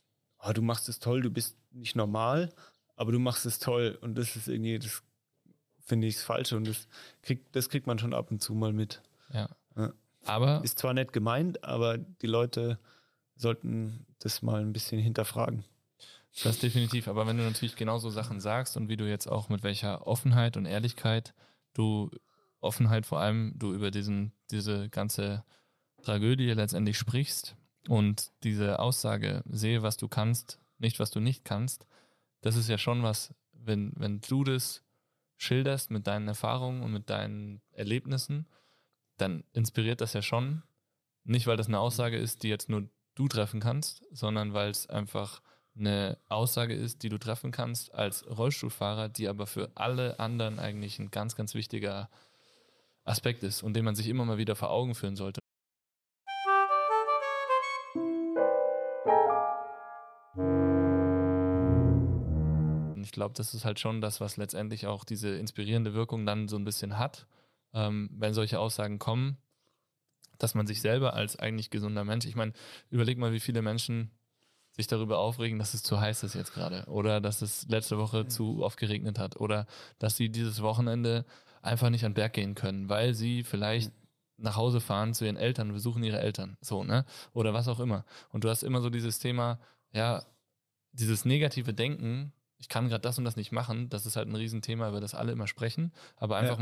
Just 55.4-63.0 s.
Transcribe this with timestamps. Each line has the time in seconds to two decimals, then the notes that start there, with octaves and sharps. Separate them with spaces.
56.28 G5
56.46 G4
56.70 D5
56.89 A4
57.07 D5
57.21 C#5
57.49 C5
57.62 C#6
57.95 E4
58.36 B4 C5 D5 G5
59.05 G#4 A4 D#5 G5 G#5 A#5
59.26 F5 G#5 D6
60.37 F#2 C#3 E3
61.53 A1 F2 B2
62.23 D#2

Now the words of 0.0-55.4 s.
oh, du machst es toll, du bist nicht normal, aber du machst es toll. Und das ist irgendwie, das finde ich das Falsche und das kriegt, das kriegt man schon ab und zu mal mit. Ja. ja. Aber. Ist zwar nett gemeint, aber die Leute sollten das mal ein bisschen hinterfragen. Das definitiv. Aber wenn du natürlich genauso Sachen sagst und wie du jetzt auch mit welcher Offenheit und Ehrlichkeit du Offenheit vor allem du über diesen, diese ganze Tragödie letztendlich sprichst und diese Aussage, sehe, was du kannst, nicht, was du nicht kannst, das ist ja schon was, wenn, wenn du das schilderst mit deinen Erfahrungen und mit deinen Erlebnissen, dann inspiriert das ja schon. Nicht, weil das eine Aussage ist, die jetzt nur du treffen kannst, sondern weil es einfach eine Aussage ist, die du treffen kannst als Rollstuhlfahrer, die aber für alle anderen eigentlich ein ganz, ganz wichtiger Aspekt ist und den man sich immer mal wieder vor Augen führen sollte.